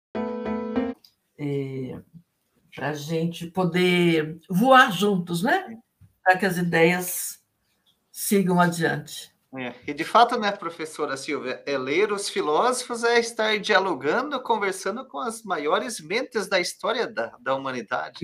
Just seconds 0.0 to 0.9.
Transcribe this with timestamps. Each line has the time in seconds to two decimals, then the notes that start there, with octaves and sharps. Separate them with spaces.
0.15 A3 B3
0.45 A3 B3
0.76 A#3 C4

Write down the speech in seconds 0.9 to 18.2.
É, para gente poder voar juntos, né? Para que as ideias sigam adiante. É, e de fato, né, professora Silvia, é ler os filósofos é estar dialogando, conversando com as maiores mentes da história da, da humanidade.